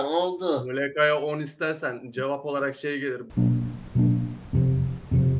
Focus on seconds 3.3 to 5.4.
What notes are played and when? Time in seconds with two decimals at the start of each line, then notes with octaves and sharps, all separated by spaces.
3.37 B2 F#3 A#3 D4
3.95 B2 F#3 A#3 D4
4.53 F2 C3 F3
5.11 F2 C3 F3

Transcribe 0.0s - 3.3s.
Oldu. Muleka'ya 10 istersen cevap olarak şey gelir.